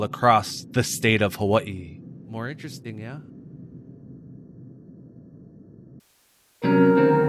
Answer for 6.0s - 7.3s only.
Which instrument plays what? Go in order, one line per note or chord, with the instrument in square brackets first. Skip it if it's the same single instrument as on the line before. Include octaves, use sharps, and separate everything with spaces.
[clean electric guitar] C3 F#3 C#4 [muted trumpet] A#4
[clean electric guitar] D2 D#3 C4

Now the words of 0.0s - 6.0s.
across the state of Hawaii. More interesting, yeah?